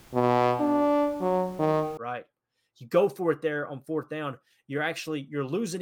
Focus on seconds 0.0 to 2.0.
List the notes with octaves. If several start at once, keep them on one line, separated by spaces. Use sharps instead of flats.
B2
D4
F#3
D#3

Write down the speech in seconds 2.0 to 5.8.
right? You go for it there on fourth down. You're actually you're losing